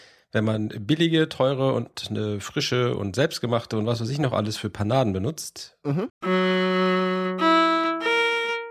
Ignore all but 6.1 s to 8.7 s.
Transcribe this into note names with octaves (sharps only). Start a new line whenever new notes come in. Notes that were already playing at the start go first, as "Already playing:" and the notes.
F#3
E4
A#4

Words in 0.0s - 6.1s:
wenn man billige, teure und eine frische und selbstgemachte und was weiß ich noch alles für Panaden benutzt. Mhm.